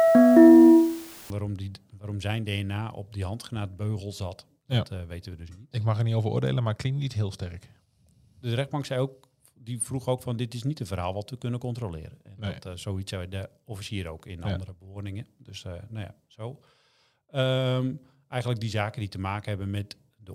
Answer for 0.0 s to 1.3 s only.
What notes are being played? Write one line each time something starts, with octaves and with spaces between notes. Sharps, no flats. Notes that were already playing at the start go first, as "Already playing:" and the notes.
Already playing: E5
B3
E4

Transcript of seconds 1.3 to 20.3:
waarom, die, waarom zijn DNA op die handgenaadbeugel zat. Ja. Dat eh, weten we dus niet. Ik mag er niet over oordelen, maar klinkt niet heel sterk. De rechtbank zei ook, die vroeg ook van dit is niet een verhaal wat we kunnen controleren. En Nee. dat, eh, zoiets zei de officier ook in Ja. andere bewoordingen. Dus eh, nou ja, zo. Ehm, eigenlijk die zaken die te maken hebben met de